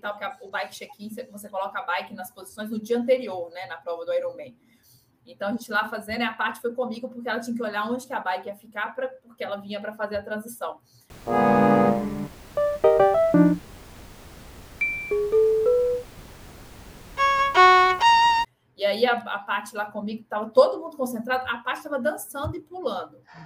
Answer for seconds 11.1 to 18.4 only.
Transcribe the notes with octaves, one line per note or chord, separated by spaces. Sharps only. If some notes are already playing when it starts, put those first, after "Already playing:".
A#2 D3 G3 G#3 B3 G#4
D5
G4 A#4 D#5
G4 D5 G5
E5
F3 D4 D#4
D7
G#4
A4
B4
C#5
F#4
A#5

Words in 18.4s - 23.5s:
E aí a, a parte lá comigo, tava todo mundo concentrado, a parte estava dançando e pulando